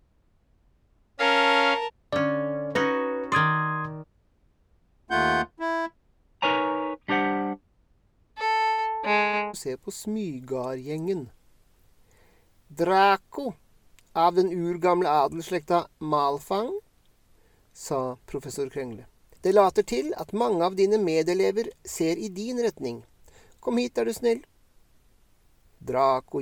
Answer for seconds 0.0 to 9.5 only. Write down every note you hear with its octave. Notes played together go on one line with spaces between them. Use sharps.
C#4 A#4 F5 A5
D3 C#4 D5
C#4 D#4 F#4 B4
D#3 D5 C6 D#6 G#6
D#2 A3 F4 F#5 G6
E4
D#4 A#4 B4 C#5 G#5 A#5
G3 D4 G4 C5 F#5
A4
G#3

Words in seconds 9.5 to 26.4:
å se på Smygardgjengen. Draco av den urgamle adelsslekta Malfang, sa professor Krengle. Det later til at mange av dine medelever ser i din retning. Kom hit, er du snill. Draco